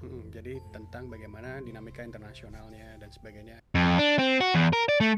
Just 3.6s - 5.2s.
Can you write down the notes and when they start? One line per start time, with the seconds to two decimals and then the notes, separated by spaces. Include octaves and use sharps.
3.75 F2
3.98 D4
4.19 C4
4.41 F#4
4.55 E2
4.73 A#4
4.89 D5
5.00 A3